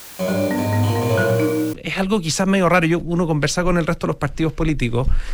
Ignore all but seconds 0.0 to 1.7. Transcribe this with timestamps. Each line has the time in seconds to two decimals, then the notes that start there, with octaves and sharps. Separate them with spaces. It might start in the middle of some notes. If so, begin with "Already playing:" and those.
0.19 F#2
0.28 G2 F#3
0.51 B3
0.58 G#2
0.73 B3
0.83 B2
0.88 A#2
0.95 B3
1.02 G#2
1.10 A2
1.18 A#2 F#3
1.40 D#4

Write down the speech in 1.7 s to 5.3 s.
Es algo quizás medio raro. Yo, uno conversa con el resto de los partidos políticos